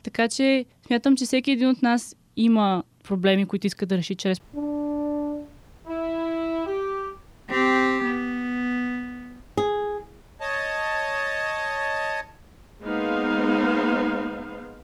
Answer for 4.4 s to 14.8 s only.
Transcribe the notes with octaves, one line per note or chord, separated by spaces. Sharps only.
D4
E4
G4
C4 G4
B3
G#4
C#5 D#5 A5
G#3 A#3 B3 D#4 C5 F5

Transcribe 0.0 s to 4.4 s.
Така че смятам, че всеки един от нас има проблеми, които иска да реши чрез